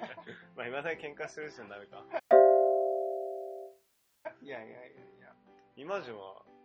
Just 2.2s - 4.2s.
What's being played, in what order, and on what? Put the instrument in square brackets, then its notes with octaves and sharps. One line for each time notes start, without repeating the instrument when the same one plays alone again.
[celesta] G4 C5 D5 E5 F5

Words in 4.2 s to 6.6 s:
いやいやいやいや。今順は